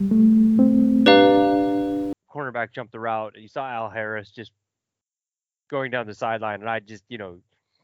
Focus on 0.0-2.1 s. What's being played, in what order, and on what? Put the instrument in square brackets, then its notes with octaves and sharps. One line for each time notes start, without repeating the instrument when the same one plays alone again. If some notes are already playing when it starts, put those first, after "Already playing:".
Already playing: [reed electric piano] G3
A3
C4
[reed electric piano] D4 [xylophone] G4 B4 D5 F5 A#5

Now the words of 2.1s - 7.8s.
cornerback jump the route, you saw Al Harris just going down the sideline, and I just you know